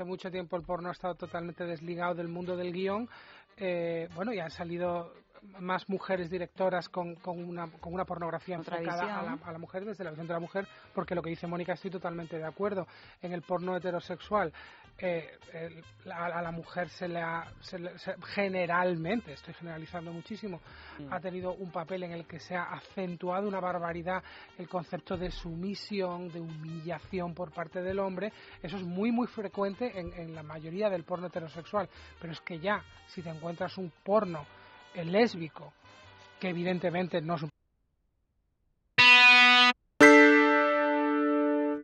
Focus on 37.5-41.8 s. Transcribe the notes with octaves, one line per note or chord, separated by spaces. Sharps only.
B3
D4 A4 G6 B6 C7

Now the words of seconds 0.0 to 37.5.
mucho tiempo el porno ha estado totalmente desligado del mundo del guion eh, bueno ya han salido más mujeres directoras con, con, una, con una pornografía enfocada a la, a la, mujer desde la visión de la mujer, porque lo que dice Mónica estoy totalmente de acuerdo. En el porno heterosexual, eh, a, la mujer se le ha, generalmente, estoy generalizando muchísimo, mm. ha tenido un papel en el que se ha acentuado una barbaridad el concepto de sumisión, de humillación por parte del hombre. Eso es muy, muy frecuente en, en la mayoría del porno heterosexual. Pero es que ya, si te encuentras un porno el lésbico, que evidentemente no es un